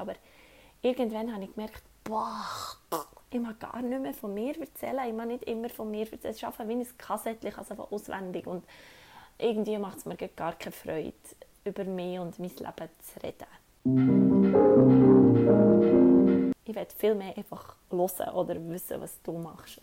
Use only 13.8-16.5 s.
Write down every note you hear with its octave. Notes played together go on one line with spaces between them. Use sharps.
C3
D#3 G3
G3
A#3 D4 G#4 C5
C3
G3 D4 G4 A#4
A#2
G#3 D#4 A#4 D5
F3
C4 F4 A#4 D5
G3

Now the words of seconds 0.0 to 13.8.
Aber irgendwann habe ich gemerkt, boah, ich mag gar nicht mehr von mir erzählen, ich mag nicht immer von mir erzählen, es einfach wie ein Kassettchen, also auswendig und irgendwie macht es mir gar keine Freude, über mich und mein Leben zu reden.